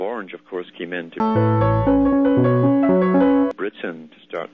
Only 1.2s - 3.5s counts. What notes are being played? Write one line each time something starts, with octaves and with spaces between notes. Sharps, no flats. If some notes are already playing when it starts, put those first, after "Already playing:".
Already playing: A3 A4 C#5
A2 B4
A1 C#5
C#4 B4
C#5
C#4
B4
B2
C#5
C#4
E5
F#3
C#5
C#4
B4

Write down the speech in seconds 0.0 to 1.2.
Orange, of course, came into